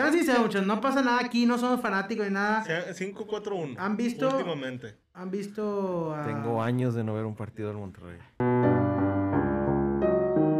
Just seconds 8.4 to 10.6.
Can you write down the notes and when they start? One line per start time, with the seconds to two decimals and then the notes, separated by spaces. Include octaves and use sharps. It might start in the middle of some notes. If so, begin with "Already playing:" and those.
Already playing: B2
8.63 G2 D5
8.98 G2
9.33 C#2
9.67 C#2
10.02 F#3 D#5
10.36 D#3